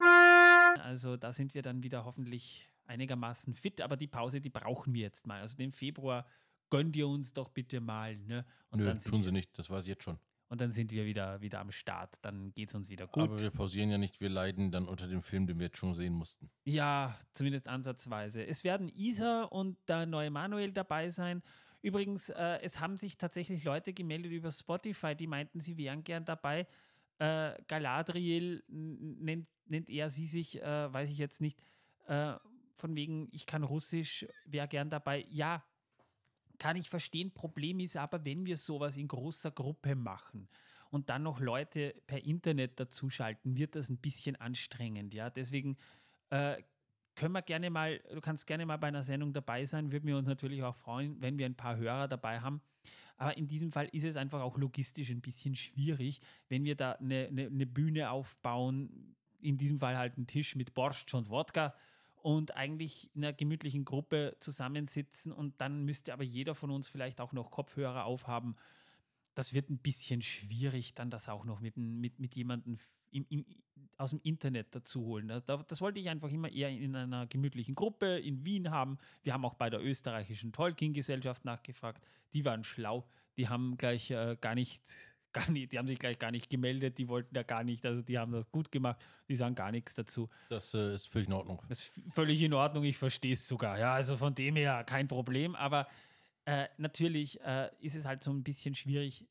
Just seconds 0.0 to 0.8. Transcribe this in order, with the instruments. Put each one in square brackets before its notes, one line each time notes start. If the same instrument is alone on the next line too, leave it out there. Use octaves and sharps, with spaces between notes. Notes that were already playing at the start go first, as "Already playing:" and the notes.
[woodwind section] F4